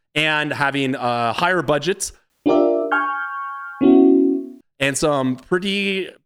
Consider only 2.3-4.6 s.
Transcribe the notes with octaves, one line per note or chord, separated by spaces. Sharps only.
D4 F4 G4 A#4 D5 E5
G#5 C#6 F6 G6
B3 C#4 E4 F#4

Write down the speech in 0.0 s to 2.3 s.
and having uh, higher budgets